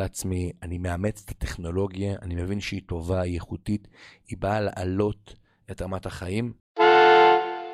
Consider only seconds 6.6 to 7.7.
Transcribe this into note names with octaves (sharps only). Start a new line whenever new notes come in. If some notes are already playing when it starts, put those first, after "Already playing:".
F4 A4 F#5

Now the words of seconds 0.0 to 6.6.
לעצמי, אני מאמץ את הטכנולוגיה, אני מבין שהיא טובה, היא איכותית, היא באה לעלות את רמת החיים,